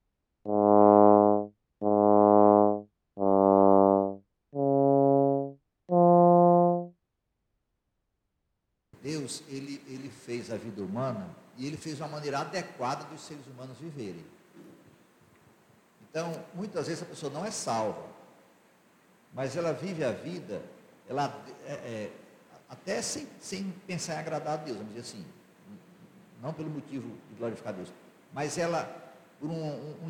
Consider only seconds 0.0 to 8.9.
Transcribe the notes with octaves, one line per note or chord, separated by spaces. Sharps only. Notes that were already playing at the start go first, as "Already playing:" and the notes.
G#2
G#2
G2
C#3
F3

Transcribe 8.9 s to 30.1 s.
Deus ele, ele fez a vida humana e ele fez uma maneira adequada dos seres humanos viverem. Então, muitas vezes a pessoa não é salva, mas ela vive a vida, ela é, é, até sem, sem pensar em agradar a Deus, vamos dizer assim, não pelo motivo de glorificar Deus, mas ela, por um, um